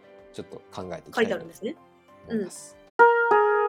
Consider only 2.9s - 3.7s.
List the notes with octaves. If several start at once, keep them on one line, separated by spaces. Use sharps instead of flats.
A#4
G#4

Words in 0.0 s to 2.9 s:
ちょっと考えていきたいとあるんですね。思います。